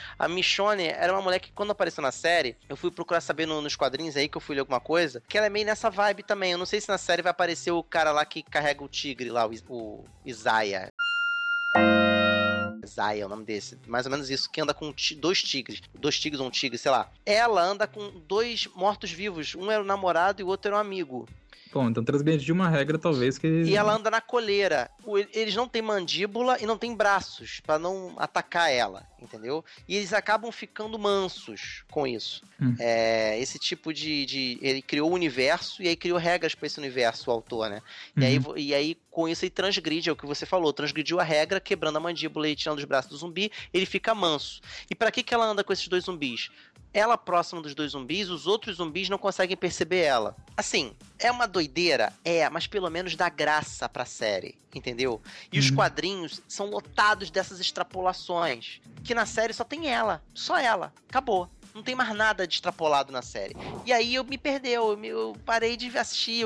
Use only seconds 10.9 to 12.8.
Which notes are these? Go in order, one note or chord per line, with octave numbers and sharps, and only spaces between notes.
F6
G2 A3 E4 C5 D#5 F5 A#6